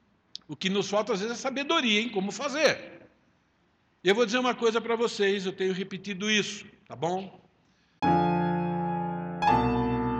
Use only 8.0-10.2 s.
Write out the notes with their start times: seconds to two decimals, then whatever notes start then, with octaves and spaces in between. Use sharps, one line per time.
8.02 F2 D3 F3 G#5
9.42 G#5
9.47 C2 B2 A5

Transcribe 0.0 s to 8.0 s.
O que nos falta às vezes é sabedoria em como fazer. E eu vou dizer uma coisa para vocês, eu tenho repetido isso, tá bom?